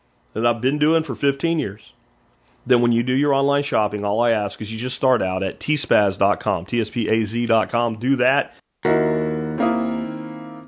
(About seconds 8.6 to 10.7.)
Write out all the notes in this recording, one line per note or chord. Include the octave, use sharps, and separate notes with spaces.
D#2 E4 F#4 A#4 D#5
D#3 A#3 C4 E4 D#6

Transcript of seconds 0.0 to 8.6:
that I've been doing for 15 years, then when you do your online shopping, all I ask is you just start out at tspaz.com, T-S-P-A-Z.com. Do that,